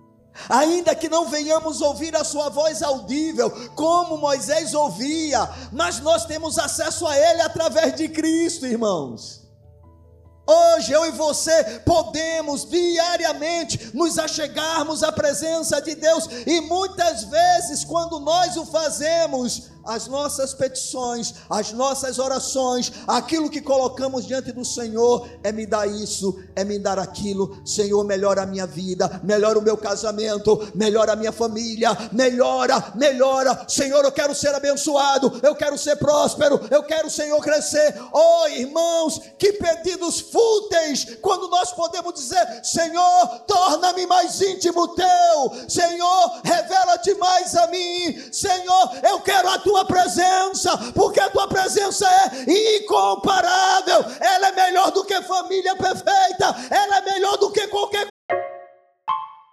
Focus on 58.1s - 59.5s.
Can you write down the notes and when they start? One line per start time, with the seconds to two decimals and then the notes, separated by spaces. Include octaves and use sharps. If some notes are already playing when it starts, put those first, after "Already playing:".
58.30 F#4 C#5 D#5 F5
59.08 A5 C6 C#6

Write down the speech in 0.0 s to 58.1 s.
Ainda que não venhamos ouvir a sua voz audível, como Moisés ouvia, mas nós temos acesso a Ele através de Cristo, irmãos. Hoje eu e você podemos diariamente nos achegarmos à presença de Deus e muitas vezes quando nós o fazemos, as nossas petições, as nossas orações, aquilo que colocamos diante do Senhor, é me dar isso, é me dar aquilo. Senhor, melhora a minha vida, melhora o meu casamento, melhora a minha família, melhora, melhora. Senhor, eu quero ser abençoado, eu quero ser próspero, eu quero, Senhor, crescer. Oh, irmãos, que pedidos fúteis, quando nós podemos dizer: Senhor, torna-me mais íntimo teu, Senhor, revela-te mais a mim, Senhor, eu quero a tua tua presença, porque a tua presença é incomparável, ela é melhor do que família perfeita, ela é melhor do que qualquer